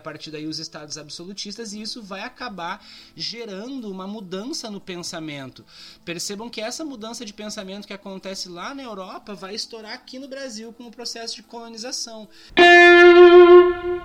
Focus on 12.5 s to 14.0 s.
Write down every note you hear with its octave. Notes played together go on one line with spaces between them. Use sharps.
F4